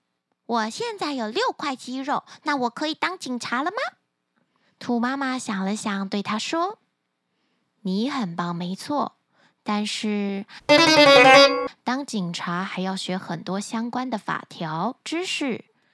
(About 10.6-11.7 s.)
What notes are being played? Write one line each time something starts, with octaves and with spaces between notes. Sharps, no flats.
D4
E4
D#4
D4
C#4
B3
C4
C#4